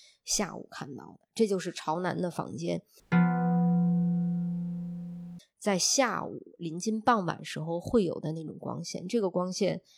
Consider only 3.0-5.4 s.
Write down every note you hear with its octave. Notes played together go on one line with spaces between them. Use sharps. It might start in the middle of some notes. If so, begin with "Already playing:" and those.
F3 B3